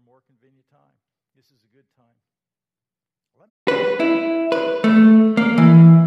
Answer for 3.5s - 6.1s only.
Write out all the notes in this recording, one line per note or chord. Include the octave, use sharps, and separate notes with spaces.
B4
E4
B4
A3
A#3
E3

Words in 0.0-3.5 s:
more convenient time. This is a good time. Let